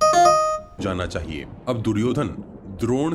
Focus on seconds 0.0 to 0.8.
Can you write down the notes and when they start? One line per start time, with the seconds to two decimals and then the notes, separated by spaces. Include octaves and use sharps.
0.01 D#5
0.13 F4
0.25 D#5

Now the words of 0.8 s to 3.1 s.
जाना चाहिए। अब दुर्योधन द्रोण,